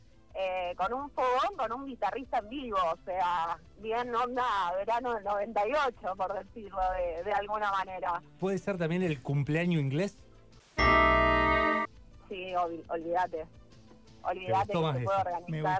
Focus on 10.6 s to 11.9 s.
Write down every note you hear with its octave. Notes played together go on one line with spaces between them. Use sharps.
B1 A3 D#4 G4 E5 D6 B6 C7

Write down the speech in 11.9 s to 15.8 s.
Sí, ol- olvídate. Olvídate que se puede eso. Me organizar.